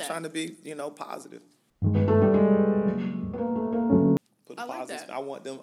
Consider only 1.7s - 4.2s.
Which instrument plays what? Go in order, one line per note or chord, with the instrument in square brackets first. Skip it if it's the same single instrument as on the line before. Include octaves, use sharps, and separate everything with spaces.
[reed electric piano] G2 D#3 G#3
[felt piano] B3
A3
G3
G#3
[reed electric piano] C#3 F#3 A#3
[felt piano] B3
A#3
A3
A#3
[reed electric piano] D3 F#3 A3 C#4